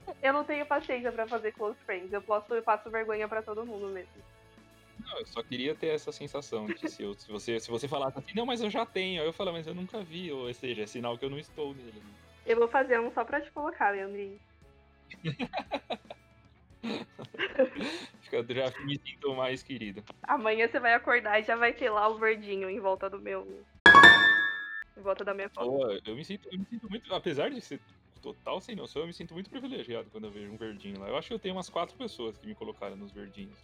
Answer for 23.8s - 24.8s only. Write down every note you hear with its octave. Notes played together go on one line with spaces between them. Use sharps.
G#6
C#6
A6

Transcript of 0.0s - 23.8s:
eu não tenho paciência pra fazer close friends. Eu posso, eu passo vergonha pra todo mundo mesmo. Não, eu só queria ter essa sensação de se, eu, se, você, se você falasse assim, não, mas eu já tenho. Aí eu falo, mas eu nunca vi. Ou seja, é sinal que eu não estou nele. Eu vou fazer um só pra te colocar, Leandrinho. Fica, já me sinto mais querido. Amanhã você vai acordar e já vai ter lá o verdinho em volta do meu.